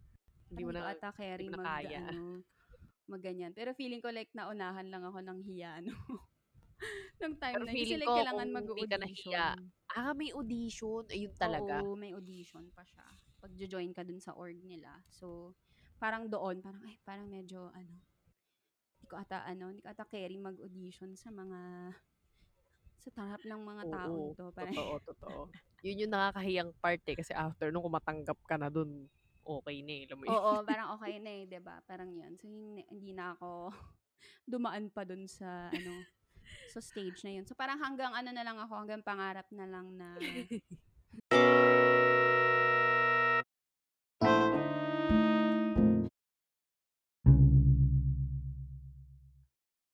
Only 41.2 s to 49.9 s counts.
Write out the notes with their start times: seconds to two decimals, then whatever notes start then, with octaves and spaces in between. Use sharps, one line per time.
41.31 B2 C#4 A#4 E5 D6
44.21 A#1 A3 E4 C5 F#5 B6
44.54 D3 D4 D#4
45.09 A3
45.76 F2 A#2 D3 A3
47.26 C2 C#3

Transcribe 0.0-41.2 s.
Hindi mo na ata carry mag, kaya. ano, mag ganyan. Pero feeling ko like naunahan lang ako ng hiya, no? Nung time Pero na. Kasi like kailangan di ka mag-audition. ah, may audition, ayun talaga. Oo, may audition pa siya. Pag join ka dun sa org nila. So, parang doon, parang, ay, parang medyo, ano, hindi ko ata, ano, hindi ko ata carry mag-audition sa mga, sa tarap ng mga Oo, to. Parang, totoo, totoo. Yun yung nakakahiyang part eh, kasi after nung kumatanggap ka na dun, okay na eh, alam mo yun. oo, parang okay na eh, ba Parang yun. So, hindi, hindi na ako dumaan pa dun sa, ano, sa stage na yun. So, parang hanggang ano na lang ako, hanggang pangarap na lang na